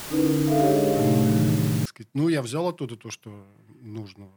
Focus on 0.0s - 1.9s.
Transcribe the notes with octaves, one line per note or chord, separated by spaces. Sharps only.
D3 C#4 D#4 E4 A#4 B4
G#3 D4 A4 E5 F5
G4 G#4 C#5 D#5
A2 C3 F#3 A3 D#4
D#3 E3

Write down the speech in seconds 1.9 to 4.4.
сказать... Ну, я взял оттуда то, что нужно